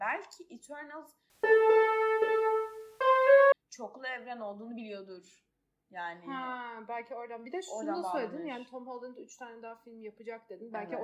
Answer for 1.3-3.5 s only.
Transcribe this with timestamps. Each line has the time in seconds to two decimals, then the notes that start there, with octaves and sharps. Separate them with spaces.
1.43 A4
1.69 A4
2.22 A4
3.01 C5
3.27 C#5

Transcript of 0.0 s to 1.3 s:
Belki Eternals